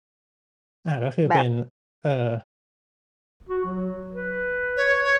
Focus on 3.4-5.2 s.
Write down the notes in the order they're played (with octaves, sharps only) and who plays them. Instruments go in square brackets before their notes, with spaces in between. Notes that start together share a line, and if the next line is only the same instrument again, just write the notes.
[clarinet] F#4
F#3
B4
[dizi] C#5
C#5